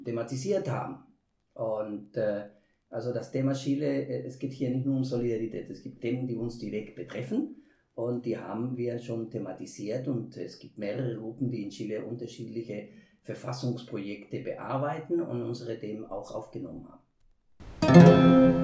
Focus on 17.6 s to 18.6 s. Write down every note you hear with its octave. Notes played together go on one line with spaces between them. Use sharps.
D#4
C3
F3
C#3
C4